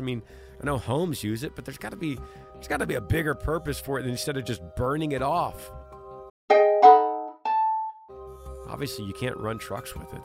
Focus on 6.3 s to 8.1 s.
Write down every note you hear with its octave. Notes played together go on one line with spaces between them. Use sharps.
G#4 D#5 G5
D#4 A4 F#5 B5
A5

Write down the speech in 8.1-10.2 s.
Obviously, you can't run trucks with it.